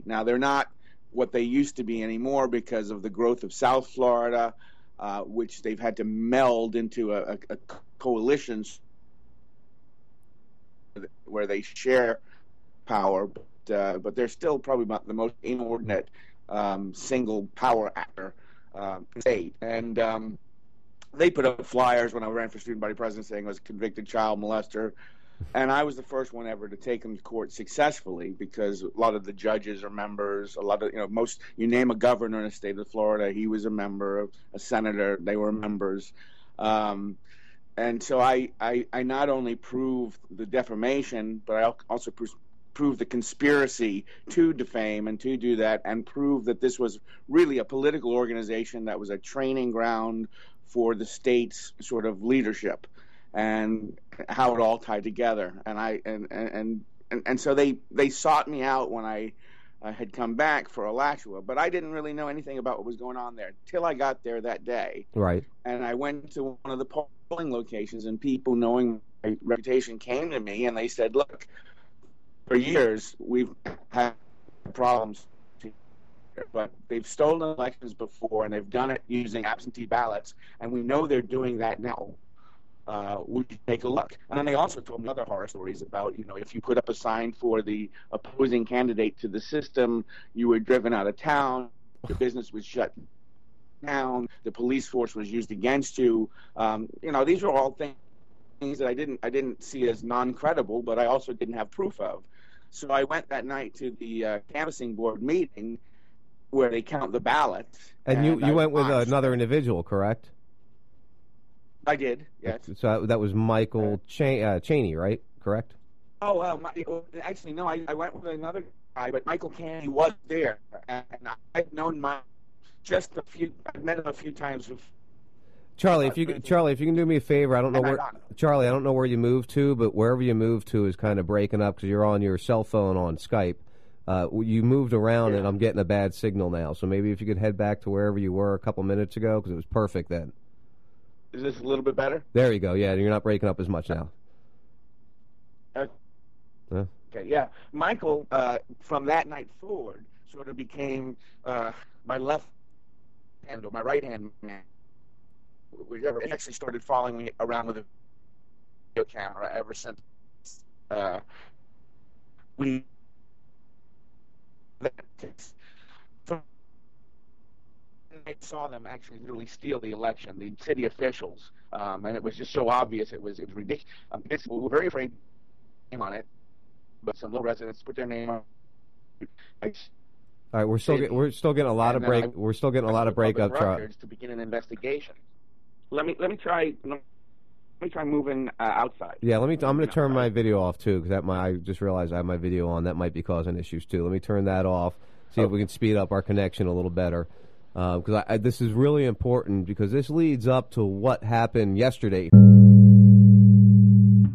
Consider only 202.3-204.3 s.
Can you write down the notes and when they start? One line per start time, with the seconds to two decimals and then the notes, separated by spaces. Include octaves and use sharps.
202.33 A2 G3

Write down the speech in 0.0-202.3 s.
Now they're not what they used to be anymore because of the growth of South Florida uh, which they've had to meld into a, a, coalition where they share power, but, uh, but they're still probably about the most inordinate um, single power actor um, state. And um, they put up flyers when I ran for student body president saying I was a convicted child molester. And I was the first one ever to take him to court successfully because a lot of the judges are members. A lot of you know most you name a governor in the state of Florida, he was a member. A senator, they were members. Um, and so I, I I not only proved the defamation, but I also proved prove the conspiracy to defame and to do that, and prove that this was really a political organization that was a training ground for the state's sort of leadership and how it all tied together. And I and and and, and so they they sought me out when I. I had come back for Alachua, but I didn't really know anything about what was going on there till I got there that day. Right. And I went to one of the polling locations, and people knowing my reputation came to me and they said, "Look, for years we've had problems, but they've stolen elections before, and they've done it using absentee ballots, and we know they're doing that now." Uh, would you take a look? And then they also told me other horror stories about, you know, if you put up a sign for the opposing candidate to the system, you were driven out of town, the business was shut down, the police force was used against you. Um, you know, these were all things that I didn't I didn't see as non-credible, but I also didn't have proof of. So I went that night to the uh, canvassing board meeting where they count the ballots. And, you, I you went with another individual, correct? I did, yes. So that, was Michael Cha- uh, Cheney, right? Correct. Oh well, my, actually no. I, I went with another guy, but Michael Cheney was there, and I'd known my just a few. I'd met him a few times. Before. Charlie, if you could- Charlie, if you can do me a favor, I don't know I where Charlie, I don't know where you moved to, but wherever you moved to is kind of breaking up because you're on your cell phone on Skype. Uh, you moved around, and I'm getting a bad signal now. So maybe if you could head back to wherever you were a couple minutes ago because it was perfect then. Is this a little bit better? There you go. Yeah, you're not breaking up as much now. Uh, Huh? Okay, yeah. Michael, uh, from that night forward, sort of became uh, my left hand or my right hand man. Whichever. He actually started following me around with a video camera ever since uh, we. I saw them actually literally steal the election, the city officials, um, and it was just so obvious. It was it was ridiculous. Um, we were very afraid name on it, but some local residents put their name on. I, All right, we're still get, we're still getting a lot And of break. I- we're still getting a lot of breakup. Records to begin an investigation. Let me let me try let me try moving uh, outside. Yeah, let me. I'm going to turn my video off too because that might. I just realized I have my video on. That might be causing issues too. Let me turn that off. See if we can speed up our connection a little better. Because I, I, this is really important because this leads up to what happened yesterday